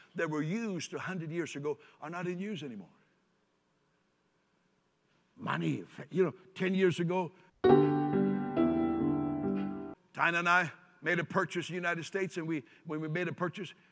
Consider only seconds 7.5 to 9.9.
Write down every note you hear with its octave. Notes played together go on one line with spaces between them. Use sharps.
F#4
D3 G4
G3
E2 E4
D3
G3